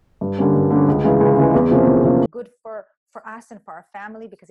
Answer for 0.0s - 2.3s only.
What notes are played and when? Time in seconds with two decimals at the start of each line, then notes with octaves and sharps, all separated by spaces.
0.21 G2
0.38 D3 G3 A#3 C#4
0.55 G2
0.71 D3 G3 A#3 C#4
0.88 C#2
1.04 C#3 E3 G#3
1.21 C#2
1.37 C#3 E3 G#3
1.54 E2
1.70 C3 F3 A#3 C#4
1.87 E2
2.04 C3 F3 A#3 C#4